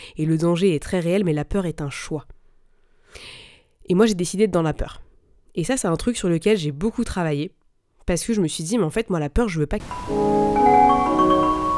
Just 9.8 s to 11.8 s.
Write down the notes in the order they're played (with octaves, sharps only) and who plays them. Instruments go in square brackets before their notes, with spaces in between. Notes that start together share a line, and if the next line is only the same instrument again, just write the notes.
[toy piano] B5
[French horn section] D#3 G#3 C#4 G#4
[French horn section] C#3 B3 G#4 [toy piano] G#5
[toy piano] F#5
G#5
C#6
[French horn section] D#3 F#3 D#4 F#4 C#5 [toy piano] B5
[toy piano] C#6
C#6
B5